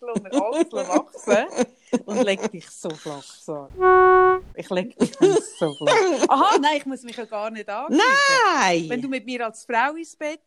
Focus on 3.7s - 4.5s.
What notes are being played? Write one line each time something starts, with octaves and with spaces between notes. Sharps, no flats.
F#4